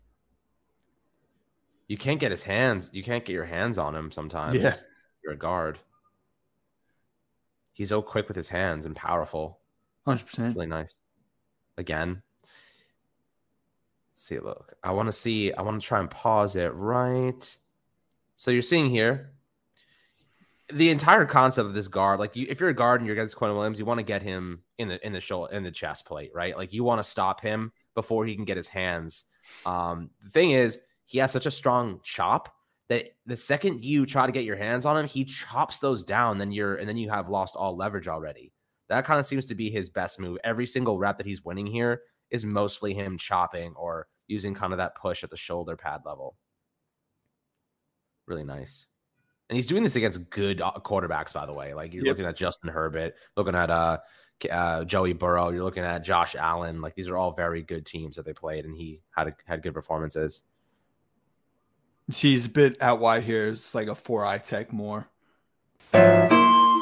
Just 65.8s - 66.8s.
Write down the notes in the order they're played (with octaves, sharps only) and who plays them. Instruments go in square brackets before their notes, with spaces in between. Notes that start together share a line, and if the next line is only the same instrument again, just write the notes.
[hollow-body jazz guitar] G#2 F3 F#3 [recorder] E5
[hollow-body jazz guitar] A#3 E4 [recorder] C6